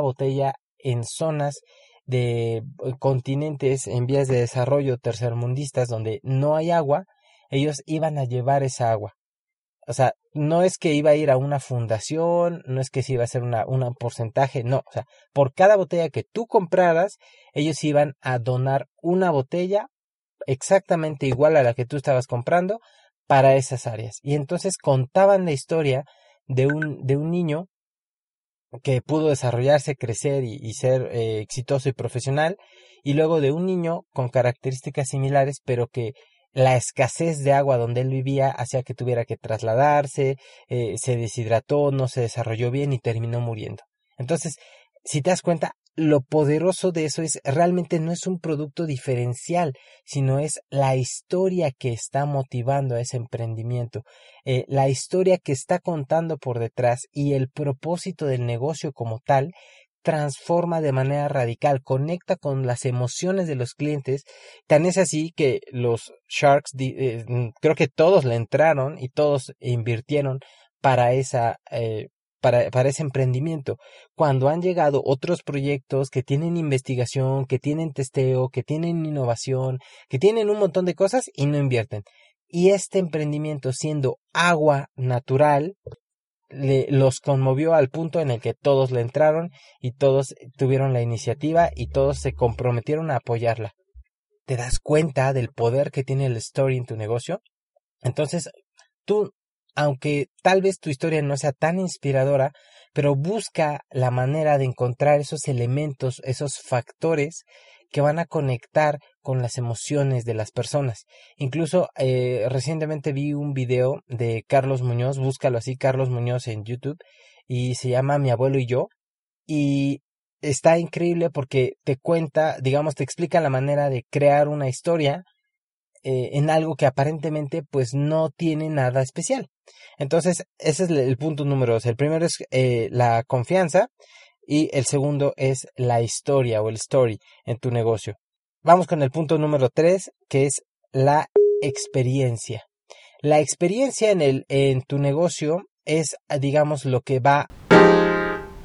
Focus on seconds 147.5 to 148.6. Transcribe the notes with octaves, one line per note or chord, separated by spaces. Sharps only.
F3 G#3 D#4 G4